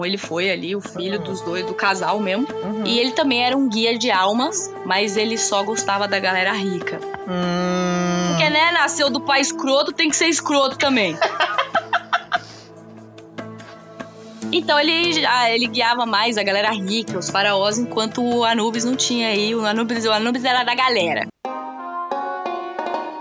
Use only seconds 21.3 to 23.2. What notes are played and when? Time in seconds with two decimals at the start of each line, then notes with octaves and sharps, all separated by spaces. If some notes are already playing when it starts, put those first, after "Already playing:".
21.45 C4 D#4
21.78 F4
22.11 C#4 F#4
22.46 F4
22.79 D#4
22.86 F4
22.94 D#4